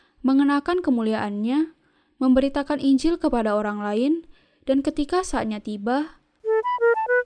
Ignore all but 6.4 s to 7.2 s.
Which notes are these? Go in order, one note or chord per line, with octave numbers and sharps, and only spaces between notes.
A4
B5
A#4
A5
B4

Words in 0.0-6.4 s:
mengenakan kemuliaannya, memberitakan Injil kepada orang lain, dan ketika saatnya tiba,